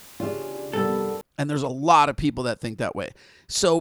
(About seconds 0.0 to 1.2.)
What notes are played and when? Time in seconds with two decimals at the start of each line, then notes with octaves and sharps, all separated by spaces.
0.20 C#3 E3 C#4 D4 F4 G4 G#4
0.73 F1 G2 G3 B3 A4 A#4